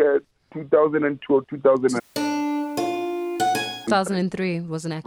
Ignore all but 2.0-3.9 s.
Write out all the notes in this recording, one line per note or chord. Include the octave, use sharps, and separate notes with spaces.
D4
F4
F#5
G#5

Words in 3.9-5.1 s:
2003 was an act.